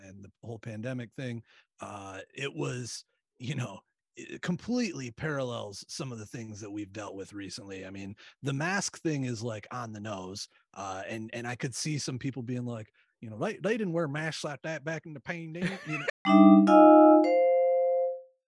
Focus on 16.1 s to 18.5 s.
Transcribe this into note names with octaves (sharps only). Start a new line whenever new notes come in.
G3 D4 D#4 E5
D#4 F4 D#5 F5 G#5 E6
C5 F5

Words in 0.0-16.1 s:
and the whole pandemic thing, uh, it was you know completely parallels some of the things that we've dealt with recently. I mean, the mask thing is like on the nose, uh, and and I could see some people being like, you know, they, they didn't wear masks like that back in the pandemic, you know,